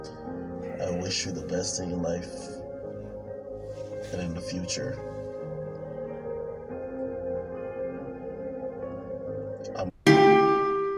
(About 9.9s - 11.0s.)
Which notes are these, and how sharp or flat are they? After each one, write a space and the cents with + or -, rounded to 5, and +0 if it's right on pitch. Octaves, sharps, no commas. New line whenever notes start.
G4 +15